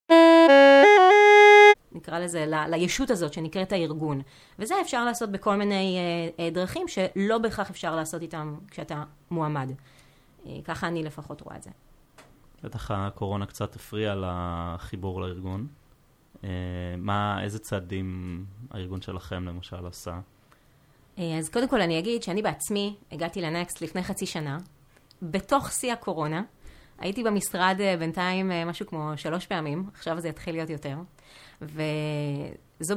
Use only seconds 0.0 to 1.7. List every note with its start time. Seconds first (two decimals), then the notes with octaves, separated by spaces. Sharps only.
0.11 E4
0.48 C#4
0.84 G#4
0.98 F#4
1.11 G#4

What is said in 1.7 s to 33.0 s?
נקרא לזה, ל, לישות הזאת שנקראת הארגון. וזה אפשר לעשות בכל מיני אה, אה, דרכים שלא בהכרח אפשר לעשות איתם כשאתה מועמד. אה, ככה אני לפחות רואה את זה. בטח הקורונה קצת הפריעה לחיבור לארגון. אה, מה, איזה צעדים הארגון שלכם למשל עשה? אה, אז קודם כל אני אגיד שאני בעצמי הגעתי לנקסט לפני חצי שנה, בתוך שיא הקורונה. הייתי במשרד אה, בינתיים אה, משהו כמו שלוש פעמים, עכשיו זה יתחיל להיות יותר. וזו